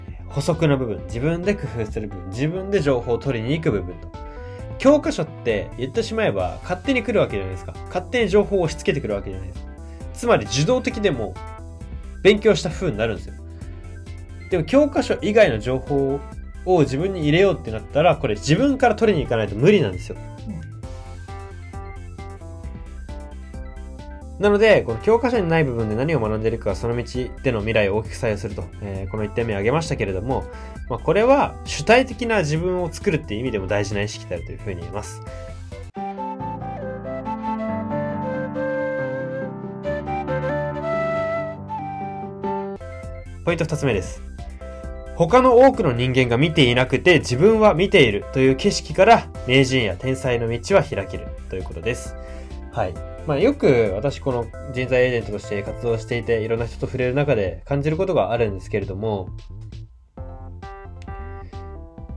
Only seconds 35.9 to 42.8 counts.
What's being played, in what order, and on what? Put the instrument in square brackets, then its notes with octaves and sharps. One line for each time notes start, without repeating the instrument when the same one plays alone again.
[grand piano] G3 [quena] G5
[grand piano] C4 [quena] A5
[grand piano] A1 [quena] A5
[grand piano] A1 [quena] G5
[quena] D5
[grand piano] G3 [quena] C5
[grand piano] C4 [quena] E5
[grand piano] A3 [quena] A5
[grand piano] A3 [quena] A5
[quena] E5
[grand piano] G2
[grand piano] D3 [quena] D5
[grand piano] G2
[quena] C5
[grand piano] D3
[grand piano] D4 [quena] C5
[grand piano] D4
C3
E3
G3
G3
[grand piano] D2 [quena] D5
[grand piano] D2 [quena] G5
[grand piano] D3 [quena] C5
[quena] C5
[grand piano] D3 [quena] D5
[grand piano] D2 [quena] D5
[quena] E5
[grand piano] G3
G2
D3
G2
[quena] A5
[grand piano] D3 [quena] G5
[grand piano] G3
G3
[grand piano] G3 [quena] A5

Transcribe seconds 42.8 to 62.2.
ポイント2つ目です。他の多くの人間が見ていなくて自分は見ているという景色から名人や天才の道は開けるということです。はい。まあよく私この人材エージェントとして活動していていろんな人と触れる中で感じることがあるんですけれども、